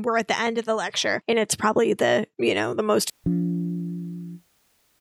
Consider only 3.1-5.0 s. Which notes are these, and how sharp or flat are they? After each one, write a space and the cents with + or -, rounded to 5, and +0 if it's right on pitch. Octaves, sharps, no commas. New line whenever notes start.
F3 -15 D4 -35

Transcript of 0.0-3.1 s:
We're at the end of the lecture, and it's probably the, you know, the most